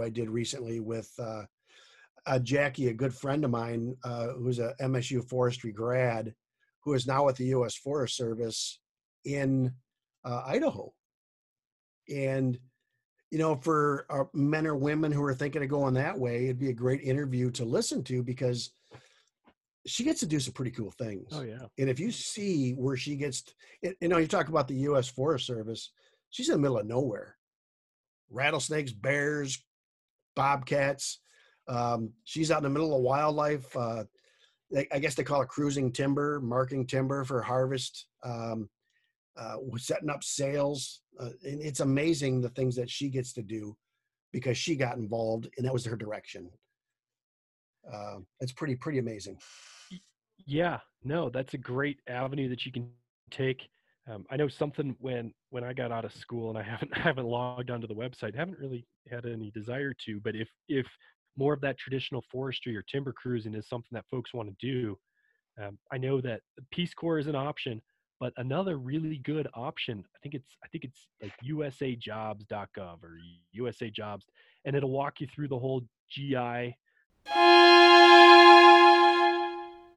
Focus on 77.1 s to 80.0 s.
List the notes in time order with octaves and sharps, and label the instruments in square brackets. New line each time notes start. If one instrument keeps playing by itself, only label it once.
[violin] F4 G#5